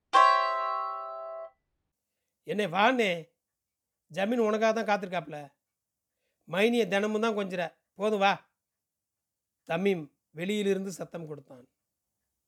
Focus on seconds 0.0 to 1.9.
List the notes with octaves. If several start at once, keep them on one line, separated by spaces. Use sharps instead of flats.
G4 C5 C#5 E5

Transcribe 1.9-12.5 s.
என்னை வானே ஜமீன் உனக்காக தான் காத்திருக்காப்ல. மைனியை தினமும் தான் கொஞ்சிற. போதும் வா. தம்மீம் வெளியிலிருந்து சத்தம் கொடுத்தான்.